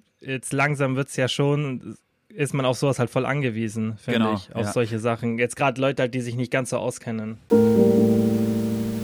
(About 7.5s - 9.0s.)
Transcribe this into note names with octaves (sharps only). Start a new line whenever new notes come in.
A2 A#4
G3 A#3
A2